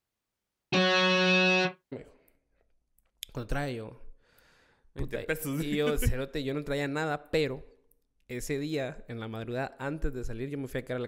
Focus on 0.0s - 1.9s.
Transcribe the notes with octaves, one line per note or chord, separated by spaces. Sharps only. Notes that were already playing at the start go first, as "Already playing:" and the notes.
F#4 C#5